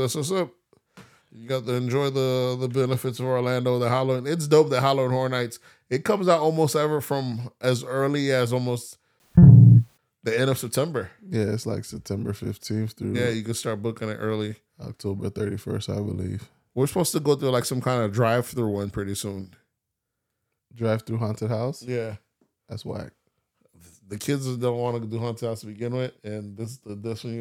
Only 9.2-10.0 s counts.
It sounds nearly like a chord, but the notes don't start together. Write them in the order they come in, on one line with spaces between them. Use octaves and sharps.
F3 C#3 A#2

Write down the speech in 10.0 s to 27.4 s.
the end of September. Yeah, it's like September fifteenth through Yeah, you can start booking it early. October thirty first, I believe. We're supposed to go through like some kind of drive through one pretty soon. Drive through haunted house. Yeah. That's whack. The kids don't want to do haunted house to begin with, and this this one